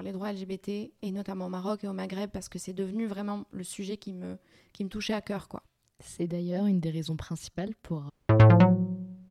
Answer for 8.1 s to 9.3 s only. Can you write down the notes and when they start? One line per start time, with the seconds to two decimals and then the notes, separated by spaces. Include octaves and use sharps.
8.29 A2
8.40 A2
8.50 F3
8.60 F#3